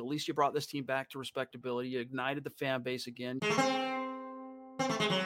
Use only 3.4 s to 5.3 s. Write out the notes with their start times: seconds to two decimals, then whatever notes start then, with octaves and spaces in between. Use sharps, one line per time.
3.42 G#3
3.50 A3
3.58 C4
4.79 C4
4.89 A3
5.00 G#3
5.10 F#3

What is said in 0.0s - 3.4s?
At least you brought this team back to respectability. You ignited the fan base again.